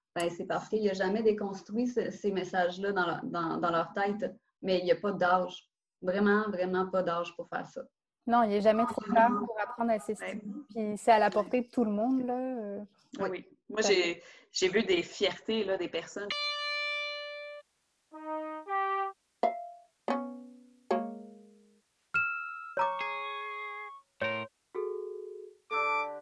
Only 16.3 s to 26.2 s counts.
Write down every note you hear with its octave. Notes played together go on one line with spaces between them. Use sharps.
D5
D#4
G4
E5 F5
B3 C#4
G#3 A#3 C#5
E6 F6 E7
C#5 A#5 C#6 D6
G#4
A2 A#4 C#5 C6
F#4 G#4 A4
D3 D4 G4 A4 D6 E6